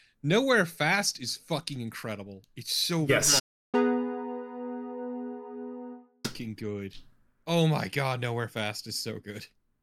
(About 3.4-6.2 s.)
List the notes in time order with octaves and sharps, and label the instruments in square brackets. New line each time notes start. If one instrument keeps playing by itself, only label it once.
[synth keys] B3 G#4 B4 A#5